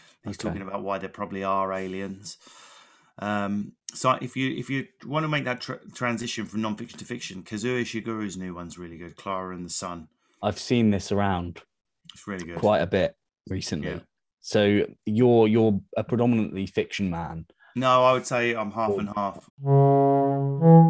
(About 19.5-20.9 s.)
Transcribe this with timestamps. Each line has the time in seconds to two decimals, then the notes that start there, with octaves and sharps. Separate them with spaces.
19.60 C#3
20.60 E3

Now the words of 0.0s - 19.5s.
He's Okay. talking about why there probably are aliens. Um, so if you if you want to make that tr- transition from non-fiction to fiction, Kazuo Ishiguro's new one's really good. Clara and the Sun. I've seen this around It's really good. quite a bit recently. Yeah. So you're you're a predominantly fiction man, No, I would say I'm half and half.